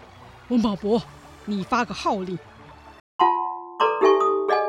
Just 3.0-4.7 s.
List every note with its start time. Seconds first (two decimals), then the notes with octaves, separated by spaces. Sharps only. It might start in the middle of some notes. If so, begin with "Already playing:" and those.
3.19 F4 F#5 A5 C6
3.80 A4 B4 D5 A#5 C6 D6
4.01 D#4 G4 A4 E5 G#5 C#6
4.20 D#6
4.48 G#4 D5 D#5 F#5 G#5